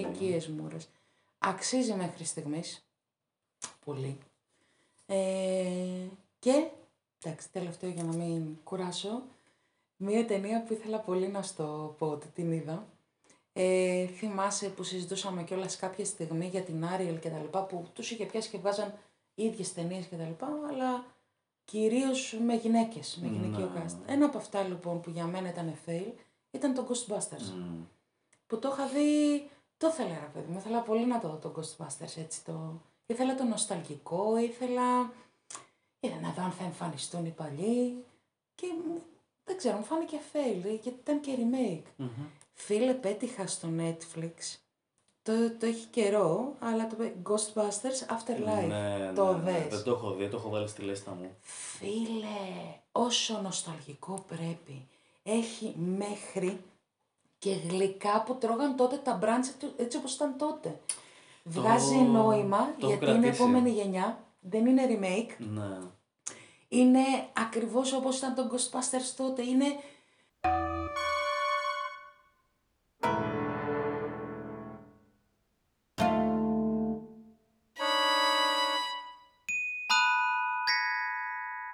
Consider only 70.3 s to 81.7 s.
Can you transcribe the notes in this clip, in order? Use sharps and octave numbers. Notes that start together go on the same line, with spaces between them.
E2 E4 D5 F#5 D#6
C6 C#6 F#6
E1 A2 D3 A#4 B4 E5
D#2 A3 F4
D4 D#4 C#5 B5
D#7
A5 B5 D#6 F#6 D#7
G#6 A#6 B6 C#7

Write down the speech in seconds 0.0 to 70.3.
οκ. οικίες μούρες. Αξίζει μέχρι στιγμής. Πολύ. Ε, και, εντάξει, τελευταίο για να μην κουράσω, μία ταινία που ήθελα πολύ να στο πω ότι την είδα. Ε, θυμάσαι που συζητούσαμε κιόλας κάποια στιγμή για την Άριελ και τα λοιπά, που τους είχε πιάσει και βγάζαν ίδιες ταινίες και τα λοιπά, αλλά κυρίως με γυναίκες, με γυναικείο cast. Ένα από αυτά λοιπόν που για μένα ήταν fail ήταν το Ghostbusters Μμ. που το είχα δει, το ήθελα ρε παιδί μου, ήθελα πολύ να το δω το Ghostbusters έτσι το... Ήθελα το νοσταλγικό, ήθελα, ήθελα να δω αν θα εμφανιστούν οι παλιοί και μου- δεν ξέρω, μου φάνηκε fail γιατί ήταν και remake. Φίλε, πέτυχα στο Netflix, το, το έχει καιρό, αλλά το πέ- Ghostbusters Afterlife, Ναι, το ναι, ναι. δες. Δεν το έχω δει, το έχω βάλει στη λίστα μου. Φίλε, όσο νοσταλγικό πρέπει. Έχει μέχρι και γλυκά που τρώγαν τότε τα μπράντς έτσι- έτσι όπως ήταν τότε. Βγάζει νόημα το έχω γιατί είναι κρατήσει. επόμενη γενιά, δεν είναι remake. Ναι. Είναι ακριβώς όπως ήταν το Ghostbusters τότε. Είναι